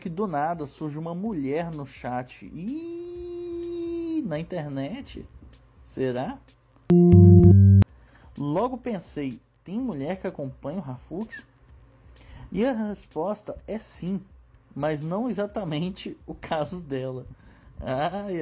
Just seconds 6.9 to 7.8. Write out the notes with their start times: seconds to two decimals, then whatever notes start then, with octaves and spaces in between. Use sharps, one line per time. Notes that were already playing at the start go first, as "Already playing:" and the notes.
Already playing: F3
7.12 G2
7.43 G2